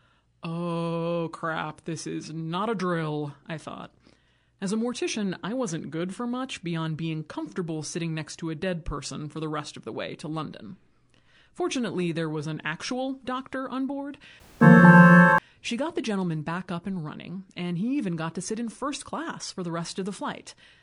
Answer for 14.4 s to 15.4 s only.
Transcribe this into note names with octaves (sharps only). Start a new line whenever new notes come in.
D#3 F3 A#3 A4 C5 C#5
E3 F3 A5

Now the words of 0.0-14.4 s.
Oh crap, this is not a drill, I thought. As a mortician, I wasn't good for much beyond being comfortable sitting next to a dead person for the rest of the way to London. Fortunately, there was an actual doctor on board.